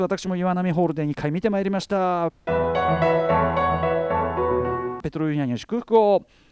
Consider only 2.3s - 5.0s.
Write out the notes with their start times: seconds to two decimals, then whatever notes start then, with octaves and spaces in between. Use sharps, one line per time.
2.47 E2 B4 E5
2.75 C#5 F#5
2.88 E3
3.02 B4 E5
3.29 E2 A4 C#5
3.57 C#5 F#5
3.70 E3
3.83 B4 E5
4.10 E2 A4 C#5
4.37 F#4 B4
4.51 B2
4.65 F#4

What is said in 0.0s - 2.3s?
私も岩波ホールで2回見てまいりました。